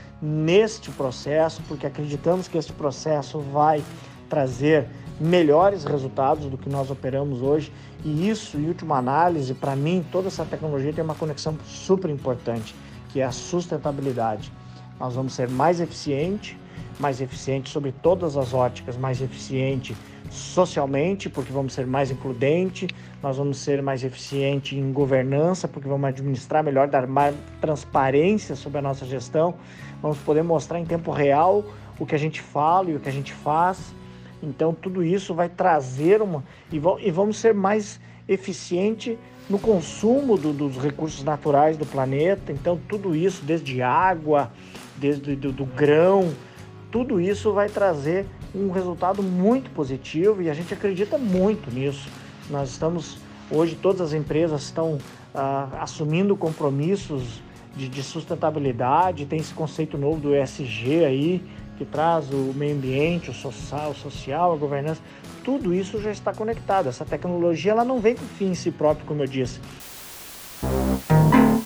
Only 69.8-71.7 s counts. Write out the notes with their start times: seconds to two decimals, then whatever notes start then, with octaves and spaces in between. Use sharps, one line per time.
70.62 C2
71.10 D1 D#3
71.32 A3 C4 B5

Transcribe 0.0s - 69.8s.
neste processo, porque acreditamos que este processo vai trazer melhores resultados do que nós operamos hoje. E isso, em última análise, para mim, toda essa tecnologia tem uma conexão super importante, que é a sustentabilidade. Nós vamos ser mais eficiente, mais eficiente sobre todas as óticas, mais eficiente socialmente, porque vamos ser mais includente, nós vamos ser mais eficiente em governança, porque vamos administrar melhor, dar mais transparência sobre a nossa gestão, vamos poder mostrar em tempo real o que a gente fala e o que a gente faz. Então tudo isso vai trazer uma e, vamos ser mais eficiente no consumo do, dos recursos naturais do planeta. Então tudo isso, desde água, desde do, do grão, tudo isso vai trazer um resultado muito positivo e a gente acredita muito nisso. Nós estamos, hoje, todas as empresas estão ah, assumindo compromissos de, de, sustentabilidade, tem esse conceito novo do ESG aí, que traz o meio ambiente, o social, o social, a governança, tudo isso já está conectado. Essa tecnologia ela não vem com fim em si próprio, como eu disse,